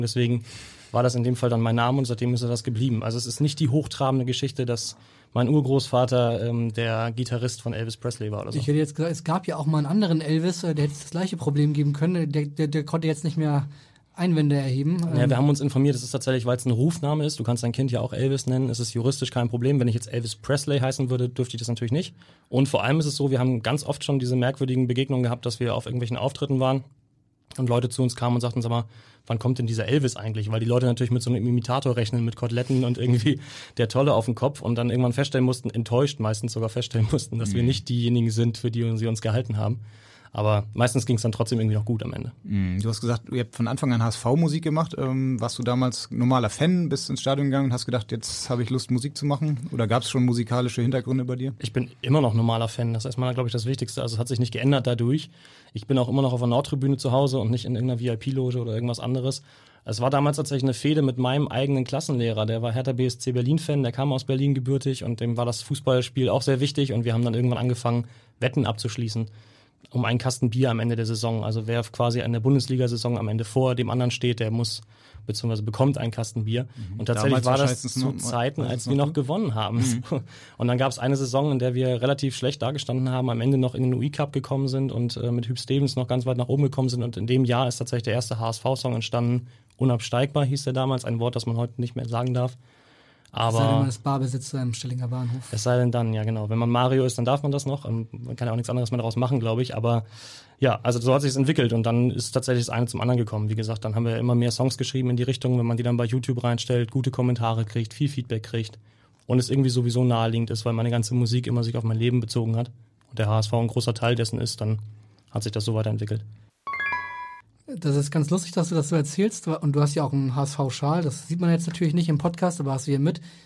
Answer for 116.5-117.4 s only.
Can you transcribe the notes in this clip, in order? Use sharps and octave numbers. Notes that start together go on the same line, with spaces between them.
C#6
C7
G#6
D7
B5